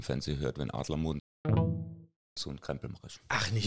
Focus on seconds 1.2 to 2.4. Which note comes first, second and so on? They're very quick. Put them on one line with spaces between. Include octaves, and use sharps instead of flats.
D#3 A2 F#2 E3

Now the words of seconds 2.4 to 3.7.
so ein Krempel mache ich. Ach, nicht